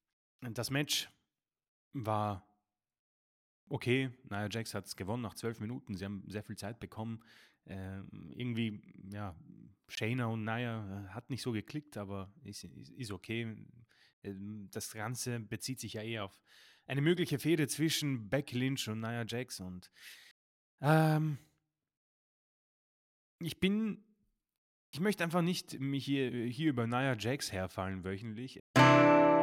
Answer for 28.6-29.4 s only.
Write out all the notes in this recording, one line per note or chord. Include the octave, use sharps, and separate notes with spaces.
C3 E3 D4